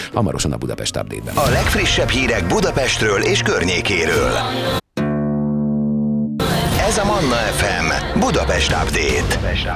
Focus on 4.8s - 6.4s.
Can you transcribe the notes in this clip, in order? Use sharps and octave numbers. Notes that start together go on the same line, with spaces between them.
D2